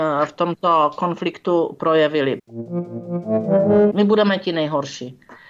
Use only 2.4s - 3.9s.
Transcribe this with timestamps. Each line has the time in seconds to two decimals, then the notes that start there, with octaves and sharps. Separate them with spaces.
2.50 A#2
2.68 F3
2.87 A#2
3.06 F3
3.25 A2 A3
3.43 E3 G3
3.62 A2 G#3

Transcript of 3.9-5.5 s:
My budeme ti nejhorší.